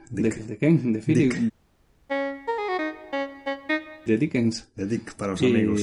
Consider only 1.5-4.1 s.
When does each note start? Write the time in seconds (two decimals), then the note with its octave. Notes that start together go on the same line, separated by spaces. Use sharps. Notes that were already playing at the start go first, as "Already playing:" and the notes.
2.11 C#4
2.48 A#4
2.58 G#4
2.69 F#4
2.79 D#4
3.13 C#4
3.46 C#4
3.69 D#4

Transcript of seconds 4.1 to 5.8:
de Dickens. De Dick para os E- amigos.